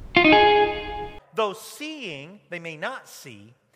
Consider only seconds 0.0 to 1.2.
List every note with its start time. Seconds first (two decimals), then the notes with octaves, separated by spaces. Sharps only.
0.17 F4
0.24 D#4
0.32 G#4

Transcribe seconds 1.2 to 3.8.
though seeing, they may not see,